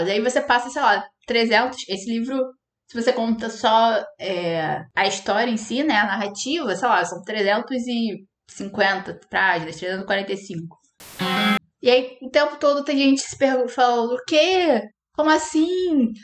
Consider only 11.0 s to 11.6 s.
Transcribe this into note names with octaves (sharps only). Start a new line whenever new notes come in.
F#3 C4
G#3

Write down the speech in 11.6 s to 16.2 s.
E aí, o tempo todo tem gente se falando: o quê? Como assim?